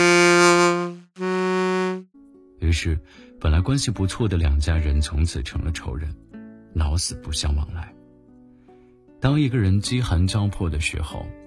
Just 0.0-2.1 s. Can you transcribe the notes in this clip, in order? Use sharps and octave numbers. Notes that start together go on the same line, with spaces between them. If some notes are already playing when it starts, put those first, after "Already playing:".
Already playing: F3
F#3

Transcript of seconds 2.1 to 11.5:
于是，本来关系不错的两家人从此成了仇人，老死不相往来。当一个人饥寒交迫的时候，